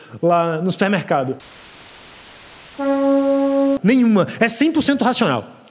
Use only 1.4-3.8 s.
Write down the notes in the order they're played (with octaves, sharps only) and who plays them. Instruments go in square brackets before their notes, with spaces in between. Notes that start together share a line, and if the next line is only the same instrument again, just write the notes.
[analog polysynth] C#4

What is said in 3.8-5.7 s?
Nenhuma. É 100% racional.